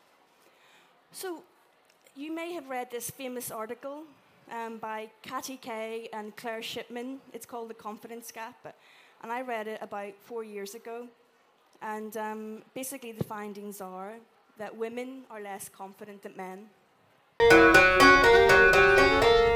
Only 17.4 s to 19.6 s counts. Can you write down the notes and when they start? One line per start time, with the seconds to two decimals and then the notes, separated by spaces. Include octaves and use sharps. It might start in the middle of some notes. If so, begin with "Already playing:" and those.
Already playing: A#3
17.50 F#3 E4
17.74 F#3 F#4
18.00 C#4 F#4
18.24 A#3
18.32 F#4
18.36 G4
18.49 F#3
18.73 F#3 G4
18.98 C#4
19.10 A4
19.22 A#3